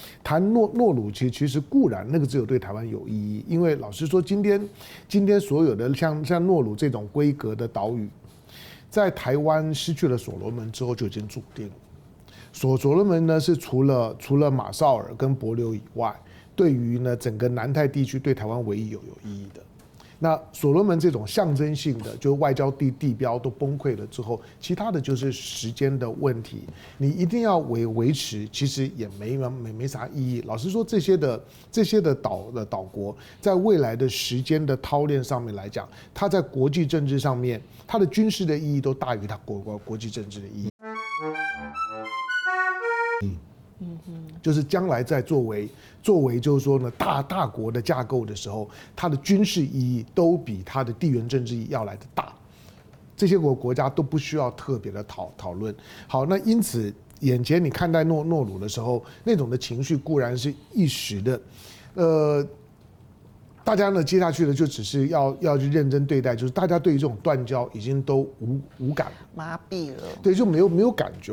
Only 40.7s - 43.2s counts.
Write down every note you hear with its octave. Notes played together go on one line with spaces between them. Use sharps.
A3
C#6
D#3
G5
D2
E6
A2
C6
F#6
F#4
A#4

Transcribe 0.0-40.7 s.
谈诺诺鲁，其实其实固然那个只有对台湾有意义，因为老实说，今天今天所有的像像诺鲁这种规格的岛屿，在台湾失去了所罗门之后就已经注定了。所所罗门呢，是除了除了马绍尔跟帛琉以外。对于呢，整个南太地区对台湾唯一有有意义的，那所罗门这种象征性的，就外交地地标都崩溃了之后，其他的就是时间的问题。你一定要维维持，其实也没没没啥意义。老实说，这些的这些的岛的岛国，在未来的时间的操练上面来讲，它在国际政治上面，它的军事的意义都大于它国国国际政治的意义。